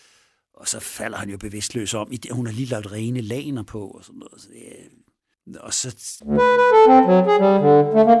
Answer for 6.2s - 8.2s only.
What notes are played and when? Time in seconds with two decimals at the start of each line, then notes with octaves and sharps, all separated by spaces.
6.23 D2
6.37 B4
6.57 B4
6.72 A4
6.87 C4
7.05 F#3
7.27 G#4
7.39 G3
7.60 D3
7.94 A3
8.06 A#3